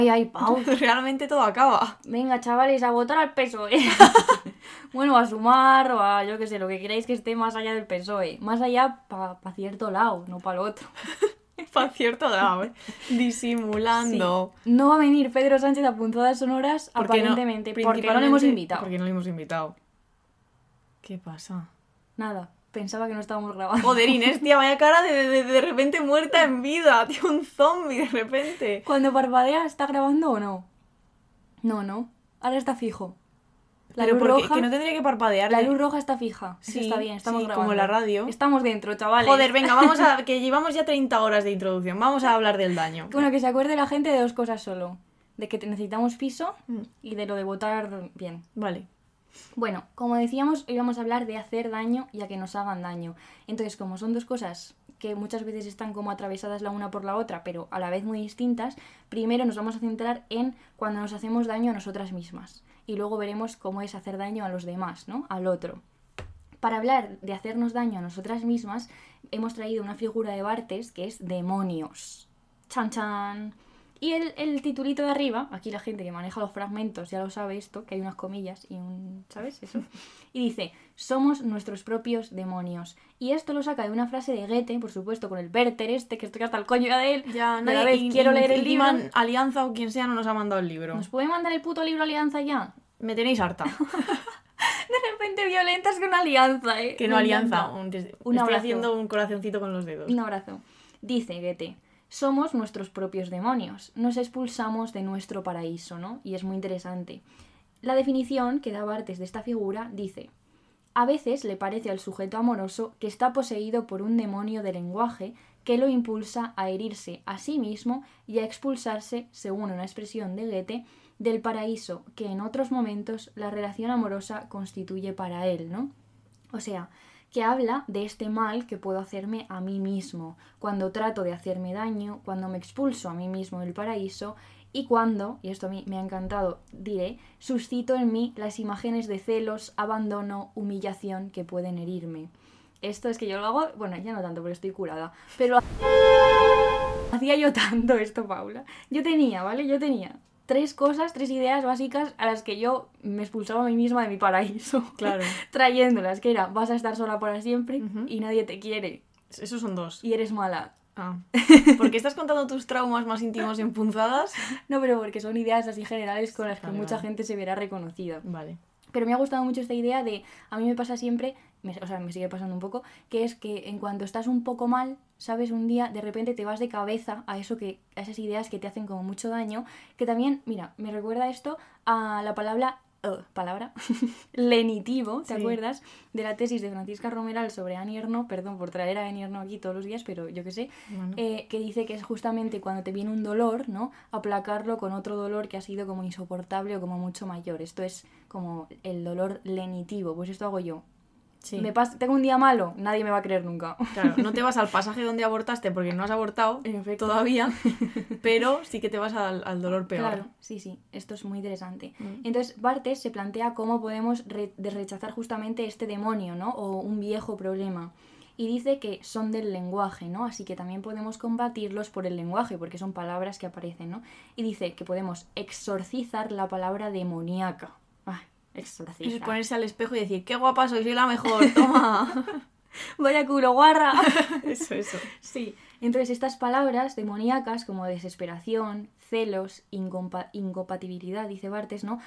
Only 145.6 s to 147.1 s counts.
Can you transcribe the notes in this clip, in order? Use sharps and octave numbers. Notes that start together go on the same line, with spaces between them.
A4 C5 G#5